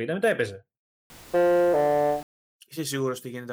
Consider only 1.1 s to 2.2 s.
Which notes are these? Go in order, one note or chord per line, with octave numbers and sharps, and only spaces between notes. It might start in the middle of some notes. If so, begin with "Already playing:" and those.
F3
D3